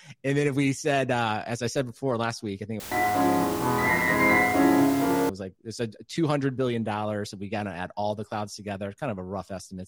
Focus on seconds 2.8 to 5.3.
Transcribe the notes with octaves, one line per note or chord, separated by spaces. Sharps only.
G#2 B6
F3 G#3 C#4
E2
B2 G#3
B6
F2 C7
A#6
B6
C3 E3 G#3 C4 A#6
C7
G#2 B6
F3 G#3 C#4 E4
C#3
F3 A#3 D4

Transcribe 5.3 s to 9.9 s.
was like, it's a $200 billion. So we got to add all the clouds together, kind of a rough estimate.